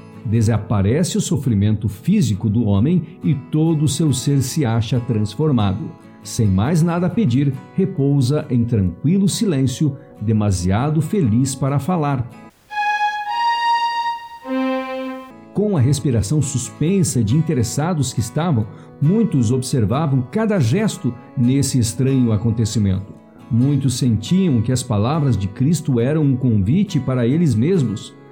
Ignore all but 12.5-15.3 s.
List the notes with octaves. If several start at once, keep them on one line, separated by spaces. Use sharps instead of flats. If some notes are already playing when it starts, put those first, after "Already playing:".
G#5
A#5
C4